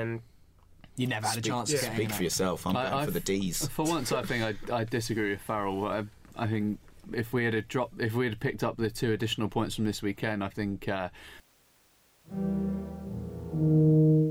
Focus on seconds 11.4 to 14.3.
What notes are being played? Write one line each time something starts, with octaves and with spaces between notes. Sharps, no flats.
D#2 E3 G3
A#1 E2
D#3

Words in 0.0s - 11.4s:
then You never had a Speak- chance of Speak for an yourself. I'm I- going I- for the D's. For once, I think I, I disagree with Farrell. I, I think if we had a drop, if we had picked up the two additional points from this weekend, I think uh,